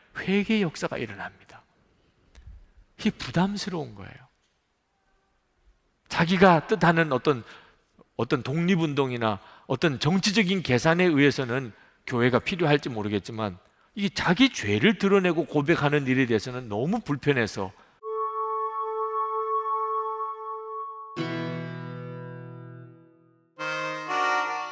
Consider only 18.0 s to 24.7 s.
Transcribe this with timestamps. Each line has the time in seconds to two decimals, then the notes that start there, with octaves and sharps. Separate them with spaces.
18.04 A4 C#6
21.17 B2 E3 B5 C#6
23.59 D#3 C5
24.09 D4 F#4 A#4
24.48 D5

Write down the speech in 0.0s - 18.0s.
회개 역사가 일어납니다. 이게 부담스러운 거예요. 자기가 뜻하는 어떤 어떤 독립운동이나 어떤 정치적인 계산에 의해서는 교회가 필요할지 모르겠지만 이게 자기 죄를 드러내고 고백하는 일에 대해서는 너무 불편해서